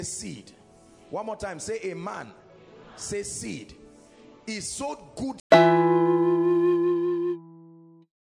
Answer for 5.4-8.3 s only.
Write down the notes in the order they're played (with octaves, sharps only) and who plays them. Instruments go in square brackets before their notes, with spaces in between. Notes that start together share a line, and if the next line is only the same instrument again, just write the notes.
[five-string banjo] E3 E5 [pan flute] F4